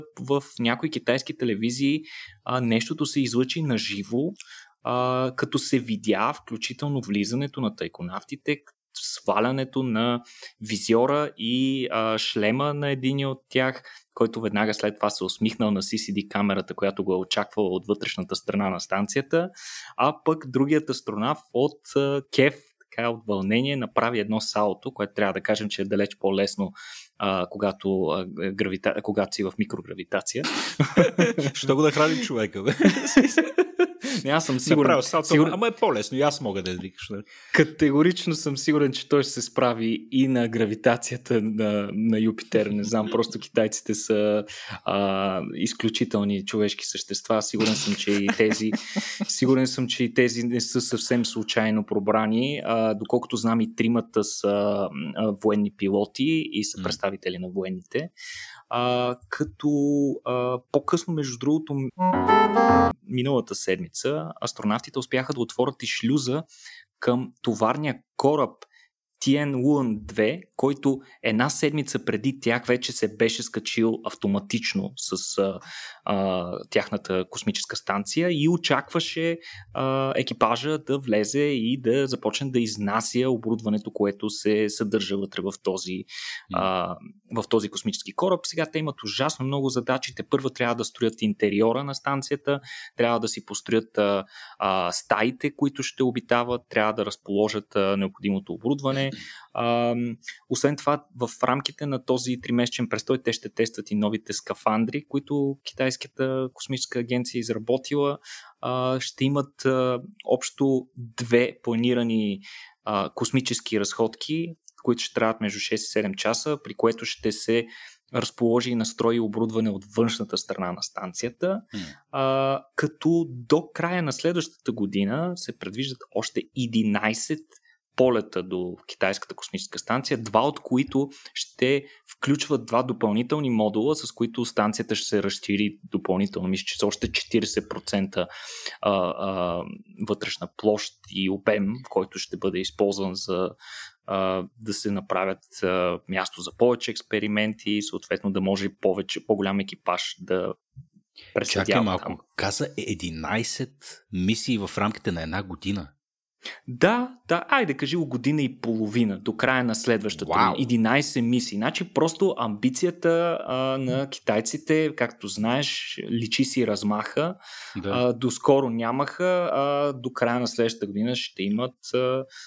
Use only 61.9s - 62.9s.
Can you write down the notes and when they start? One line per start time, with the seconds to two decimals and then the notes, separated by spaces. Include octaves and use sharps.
61.99 F#3
62.13 F#2 B3
62.28 G#3 G4 A4
62.55 A#3 C4
62.68 F1 F2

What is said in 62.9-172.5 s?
миналата седмица, астронавтите успяха да отворят и шлюза към товарния кораб Тиен Луан 2, който една седмица преди тях вече се беше скачил автоматично с а, а, тяхната космическа станция и очакваше а, екипажа да влезе и да започне да изнася оборудването, което се съдържа вътре в този, а, в този космически кораб. Сега те имат ужасно много задачи. Те първо трябва да строят интериора на станцията, трябва да си построят а, а, стаите, които ще обитават, трябва да разположат а, необходимото оборудване. А, освен това, в рамките на този тримесечен престой те ще тестват и новите скафандри, които Китайската космическа агенция е изработила. А, ще имат а, общо две планирани а, космически разходки, които ще трябват между 6 и 7 часа, при което ще се разположи и настрои оборудване от външната страна на станцията, mm. а, като до края на следващата година се предвиждат още 11 полета до китайската космическа станция, два от които ще включват два допълнителни модула, с които станцията ще се разшири допълнително. Мисля, че са още 40% а, а, вътрешна площ и обем, който ще бъде използван за а, да се направят а, място за повече експерименти и съответно да може повече, по-голям екипаж да Чакай малко. Там. Каза 11 мисии в рамките на една година. Да, да, айде кажи го година и половина, до края на следващата. Wow. 11 мисии. Значи просто амбицията а, на китайците, както знаеш, личи си размаха. Да. А, доскоро нямаха, а до края на следващата година ще имат а,